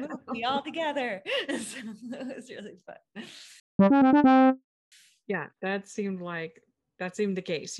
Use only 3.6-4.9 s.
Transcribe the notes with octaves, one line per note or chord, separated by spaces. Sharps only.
G3
C#4
C4
D4
C4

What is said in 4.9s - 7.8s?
Yeah, that seemed like that seemed the case.